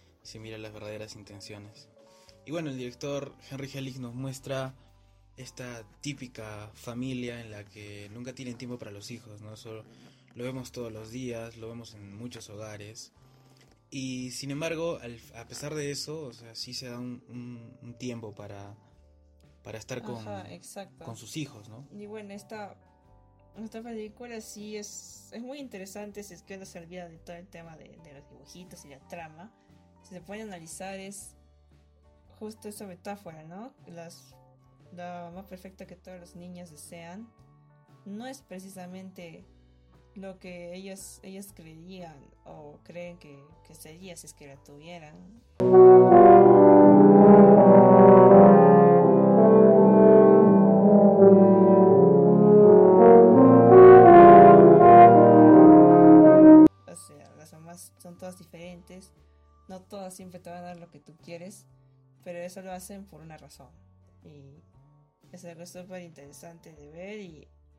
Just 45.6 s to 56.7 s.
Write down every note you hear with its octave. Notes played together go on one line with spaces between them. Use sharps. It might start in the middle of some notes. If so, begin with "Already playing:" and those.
Already playing: B2 F#3
F#4
B2 G3 F4
D4
C#3 E3 G3
G#3
B2 F#3 G3
G3
C#3 F3 G3
C3 E3 G3
A3
C3 D#3 G3 A3
A2 E3 G3
G#3
A2 F#3 G3
C#3 F3
G#3
A2 F#3
A#3
A#2 F3 C4
F#4
C#3 E3 G3 F4
A#2 G3 F4
D#4
C#3 F3
D#4
C#3 F#3 D#4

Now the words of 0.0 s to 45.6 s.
se mira las verdaderas intenciones. Y bueno, el director Henry Hellig nos muestra esta típica familia en la que nunca tienen tiempo para los hijos, ¿no? Solo lo vemos todos los días, lo vemos en muchos hogares. Y sin embargo, al- a pesar de eso, o sea, sí se da un, un- un tiempo para, para estar con, Ajá, con sus hijos, ¿no? Y bueno, esta, esta película sí es, es muy interesante si es que uno se olvida de todo el tema de, de los dibujitos y la trama. Si se puede analizar es justo esa metáfora, ¿no? Las, la más perfecta que todos los niños desean no es precisamente lo que ellos, ellos creían o creen que, que sería si es que la tuvieran.